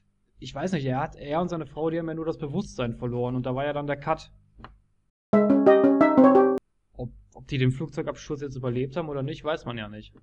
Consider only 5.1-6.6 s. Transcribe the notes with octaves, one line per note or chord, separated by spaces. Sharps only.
G#3 E5
C#4
G4 D#5
C#4
D#4 E5
C4
C#5
G4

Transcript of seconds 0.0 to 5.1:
ich weiß nicht, er hat, er und seine Frau, die haben ja nur das Bewusstsein verloren und da war ja dann der Cut.